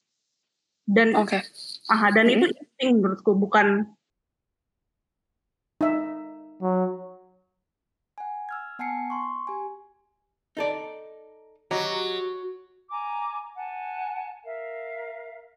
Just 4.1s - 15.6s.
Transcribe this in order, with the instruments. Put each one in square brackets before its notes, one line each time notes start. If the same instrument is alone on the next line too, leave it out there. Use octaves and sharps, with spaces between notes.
[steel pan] D#4 E5
[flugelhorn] F#3
[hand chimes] F#5 G#5
E6 F6 G#6
B3 F#5 G#5 A5 C7 C#7
C6 C#6
G4 G#5
[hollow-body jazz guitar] D#4 A4 D5
[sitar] F#3 [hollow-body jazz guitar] G4 D#5 A#5
[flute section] G#5 A#5 D6
F#5 G#5 A5
A#4 E5 F5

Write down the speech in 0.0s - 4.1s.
Dan oke. Okay. Ah, dan okay. itu penting menurutku bukan